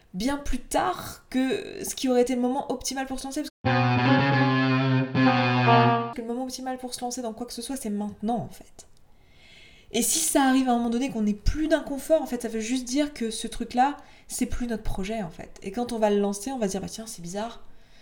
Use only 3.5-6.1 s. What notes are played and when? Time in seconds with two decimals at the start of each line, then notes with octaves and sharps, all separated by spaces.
3.65 B2 C4
3.97 B2
4.05 C3 C#4
4.19 C#3
4.32 C3
5.16 C3
5.26 B2 C4
5.66 A#3